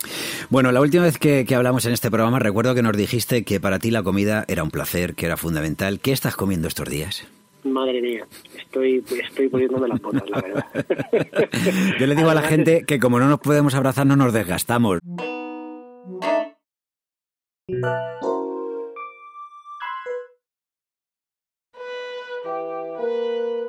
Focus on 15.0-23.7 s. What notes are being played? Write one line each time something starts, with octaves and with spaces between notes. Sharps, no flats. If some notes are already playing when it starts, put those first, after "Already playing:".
F3
B3 D#4
F#3
A3 D4 D#4 E5
B2 F#3
B4 E5 A5 D6 F6 F#6
C#4 E4 F#4 A#4 C5
D6
B5 C6 E6 F#6 G#6
B4
B4
E3 G4
A#3 B4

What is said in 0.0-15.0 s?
Bueno, la última vez que, hablamos en este programa recuerdo que nos dijiste que para ti la comida era un placer, que era fundamental. ¿Qué estás comiendo estos días? Madre mía, estoy, estoy poniéndome las botas, la verdad. Yo le digo a la gente que como no nos podemos abrazar, no nos desgastamos,